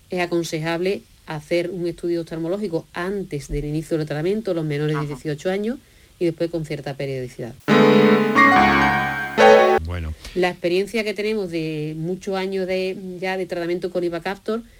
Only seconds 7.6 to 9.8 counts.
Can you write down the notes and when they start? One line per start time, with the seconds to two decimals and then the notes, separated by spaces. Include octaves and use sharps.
7.68 D3 G#3 A3 B3
8.35 G#2 C#4 C#6 D6 A#6 C7
8.52 C#2 F#5
8.82 G6
9.38 A3 A4 B4 C#5 D#5 G5
9.59 F#4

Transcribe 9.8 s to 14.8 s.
Bueno. La experiencia que tenemos de muchos años de, ya de tratamiento con Ivacaptor